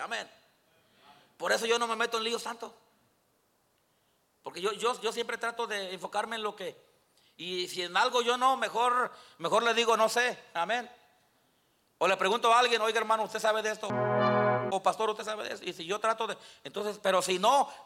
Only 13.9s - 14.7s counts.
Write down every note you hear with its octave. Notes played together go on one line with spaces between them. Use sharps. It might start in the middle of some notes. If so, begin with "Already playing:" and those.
Already playing: B2 G#3
D5